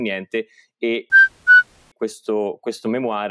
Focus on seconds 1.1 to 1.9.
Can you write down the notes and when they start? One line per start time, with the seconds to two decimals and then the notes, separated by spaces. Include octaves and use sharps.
1.13 G6
1.48 F#6